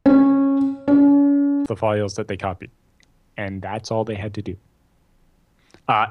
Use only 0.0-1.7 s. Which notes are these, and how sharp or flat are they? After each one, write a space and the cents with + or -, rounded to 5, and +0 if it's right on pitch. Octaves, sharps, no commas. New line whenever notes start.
C#4 -15
C#4 +40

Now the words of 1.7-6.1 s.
the files that they copied. And that's all they had to do. Uh,